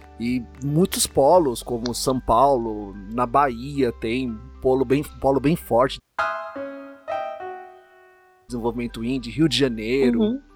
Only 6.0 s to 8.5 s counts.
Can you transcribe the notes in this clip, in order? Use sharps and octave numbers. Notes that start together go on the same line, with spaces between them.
E5 G#5 C6 D#6 F6 F#6
C#4
D#5 E5 G5
F#4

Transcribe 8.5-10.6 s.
desenvolvimento indie, Rio de Janeiro, uhum.